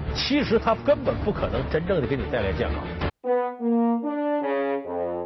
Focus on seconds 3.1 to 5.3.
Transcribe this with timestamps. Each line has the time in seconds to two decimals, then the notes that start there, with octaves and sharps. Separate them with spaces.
3.24 B3
3.60 A#3
4.03 D4
4.41 C#3
4.85 F2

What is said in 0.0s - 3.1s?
其实它根本不可能真正的给你带来健康。